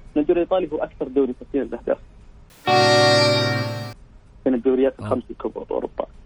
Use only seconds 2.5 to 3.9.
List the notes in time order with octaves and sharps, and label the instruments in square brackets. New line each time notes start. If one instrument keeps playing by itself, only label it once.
[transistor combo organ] A2 C3 [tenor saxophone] D4 [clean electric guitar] F#4 [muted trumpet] A#4